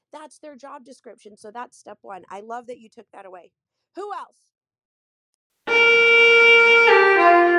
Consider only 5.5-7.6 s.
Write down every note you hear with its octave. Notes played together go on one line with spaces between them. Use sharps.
A#4
G4
F4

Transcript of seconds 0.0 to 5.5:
That's their job description. So that's step one. I love that you took that away. Who else?